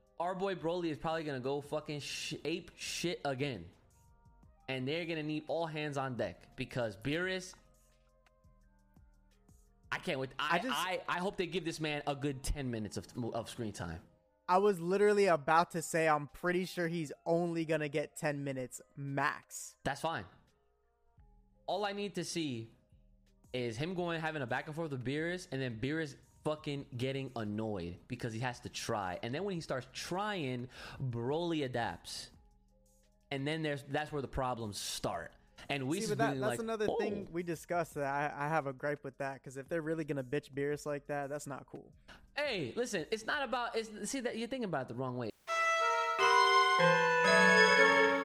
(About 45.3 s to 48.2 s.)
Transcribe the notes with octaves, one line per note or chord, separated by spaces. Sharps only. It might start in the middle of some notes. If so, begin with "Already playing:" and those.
E5
A#4
G4 A#4 F#5 B5 C6
E3 B4 C5 A5
F#3 A4 C#5 E5 G#6
C#4 A#4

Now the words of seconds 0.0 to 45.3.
our boy Broly is probably gonna go fucking sh- ape shit again and they're gonna need all hands on deck because Beerus I can't wait. I, I just- I, I hope they give this man a good 10 minutes of, of screen time. I was literally about to say I'm pretty sure he's only gonna get 10 minutes max. That's fine. All I need to see is him going having a back and forth with Beerus, and then Beerus fucking getting annoyed because he has to try. And then when he starts trying, Broly adapts. And then there's that's where the problems start. And we See, but that, that's another thing oh. we discussed that I, I have a gripe with that because if they're really gonna bitch Beerus like that, that's not cool. Hey, listen, it's not about it's see that you're thinking about it the wrong way.